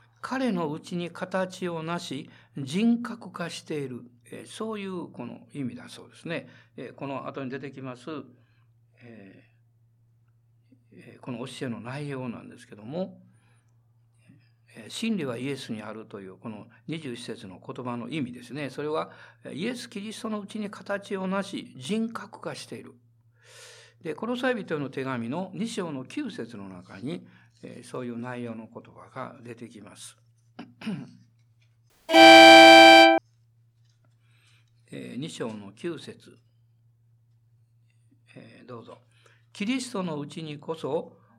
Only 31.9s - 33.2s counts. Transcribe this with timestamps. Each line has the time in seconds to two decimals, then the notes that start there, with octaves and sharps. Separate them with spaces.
32.12 E4 G5